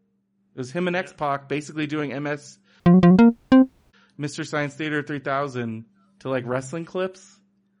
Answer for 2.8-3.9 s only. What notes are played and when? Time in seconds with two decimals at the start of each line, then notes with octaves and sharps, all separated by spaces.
2.86 F3
2.94 F#3
3.03 F3
3.11 F#3
3.19 A#3
3.52 C4